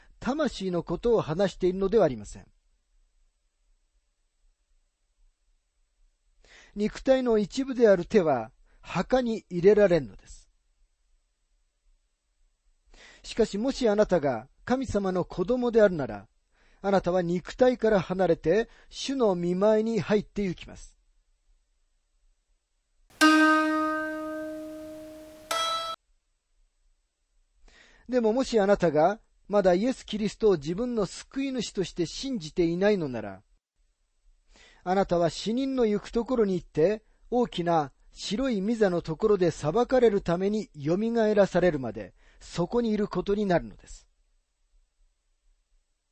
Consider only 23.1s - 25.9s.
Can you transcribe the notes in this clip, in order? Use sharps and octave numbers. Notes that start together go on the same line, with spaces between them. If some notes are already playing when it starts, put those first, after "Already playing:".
D#4
E5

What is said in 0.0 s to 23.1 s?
魂のことを話しているのではありません。肉体の一部である手は墓に入れられるのです。しかしもしあなたが神様の子供であるなら、あなたは肉体から離れて主の見舞いに入って行きます。